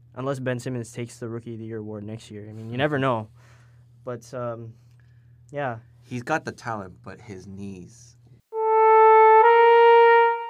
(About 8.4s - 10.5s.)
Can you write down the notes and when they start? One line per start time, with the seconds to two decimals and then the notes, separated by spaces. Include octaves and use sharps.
8.55 A4
9.44 A#4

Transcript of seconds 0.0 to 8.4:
unless Ben Simmons takes the Rookie of the Year award next year, I mean, you never know. But um, yeah, He's got the talent, but his knees,